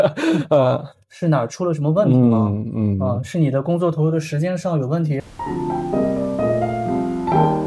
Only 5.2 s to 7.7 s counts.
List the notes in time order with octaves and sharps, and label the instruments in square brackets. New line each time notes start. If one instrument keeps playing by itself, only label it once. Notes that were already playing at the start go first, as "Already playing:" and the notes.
[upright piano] A#5
D2 C3 F3 A5
G5
C2 C3 G3 A#3 D#5
D5
A#2 A3 D#5
F5
C2 C3 F3
A5
D#2 D#3 G3 A#3 G5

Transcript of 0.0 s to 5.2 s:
呃， 是哪儿出了什么问题吗？嗯啊，是你的工作投入的时间上有问题？